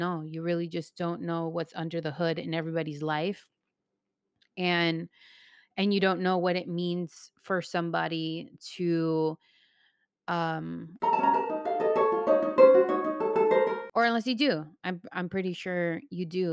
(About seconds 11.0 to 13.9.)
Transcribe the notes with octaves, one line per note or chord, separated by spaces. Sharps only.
A4 A#5
A5
C#4 A#5
A#4 A5
D#4
A4 F5
A4 D#5
A4 C#5
F4
D#4 C#5
D#4
C#4 C5
F#4
D#4 C#5
D#4
A4
A4
A#4 C5
A#4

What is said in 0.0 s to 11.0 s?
know. You really just don't know what's under the hood in everybody's life. And and you don't know what it means for somebody to um